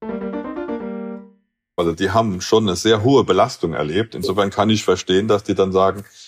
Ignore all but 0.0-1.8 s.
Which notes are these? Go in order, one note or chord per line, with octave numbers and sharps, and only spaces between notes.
A3
G3 A#3
G3 A#3
A#3 D4
C4 D#4
D4 F4
A#3 D4
G3 A#3